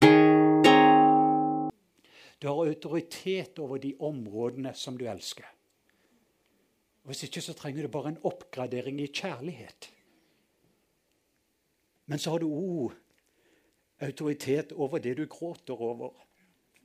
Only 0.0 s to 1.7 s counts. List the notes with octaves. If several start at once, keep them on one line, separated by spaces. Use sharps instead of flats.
D#3 G#4 C#5
C4 G#4 C#5 A#5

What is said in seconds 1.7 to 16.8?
Du har autoritet over de områdene som du elsker. Og Hvis ikke så trenger du bare en oppgradering i kjærlighet. Men så har du òg autoritet over det du gråter over.